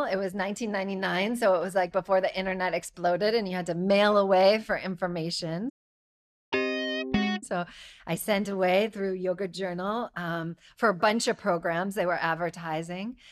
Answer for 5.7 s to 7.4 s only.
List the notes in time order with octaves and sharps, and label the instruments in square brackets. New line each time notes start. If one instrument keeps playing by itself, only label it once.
[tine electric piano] C4 [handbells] G4 [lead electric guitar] D#5
[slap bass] G#3 [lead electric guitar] F#4